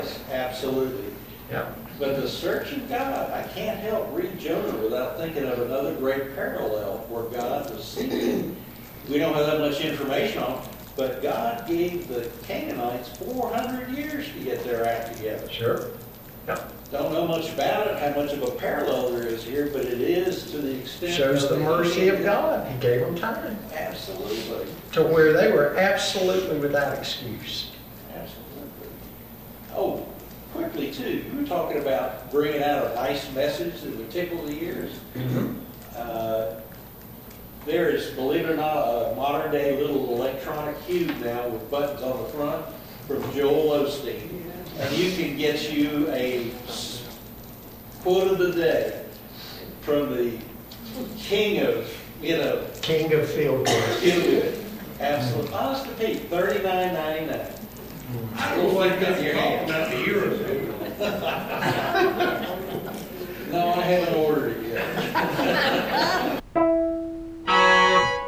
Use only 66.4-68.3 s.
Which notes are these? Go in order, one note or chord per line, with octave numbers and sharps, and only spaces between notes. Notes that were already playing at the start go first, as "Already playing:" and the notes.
E4 E5
F#3 B4 C#5 G#5 B5